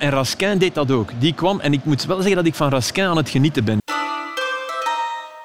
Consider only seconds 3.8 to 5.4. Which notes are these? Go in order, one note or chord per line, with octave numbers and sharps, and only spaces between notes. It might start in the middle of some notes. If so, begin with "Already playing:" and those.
D4 E4 D5 D#6
C5 D6
E5
D#5 A#5